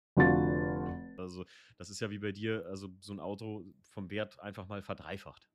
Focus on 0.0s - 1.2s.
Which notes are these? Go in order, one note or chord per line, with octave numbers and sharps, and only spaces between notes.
F1 D3 F4 F#4 A6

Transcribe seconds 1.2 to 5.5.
Also, das ist ja wie bei dir, also so ein Auto vom Wert einfach mal verdreifacht.